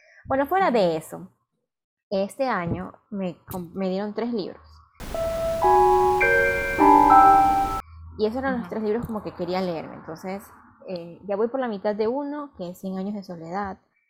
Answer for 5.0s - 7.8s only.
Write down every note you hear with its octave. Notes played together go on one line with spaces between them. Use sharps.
E5
F#4 G#5 B5
A#4 C#5 G6 C7 D7
D4 D#4 G4 G#5 A5 B5
G5 E6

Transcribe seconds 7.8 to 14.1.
y esos eran los tres libros como que quería leerme. Entonces, eh, ya voy por la mitad de uno, que es 100 años de soledad.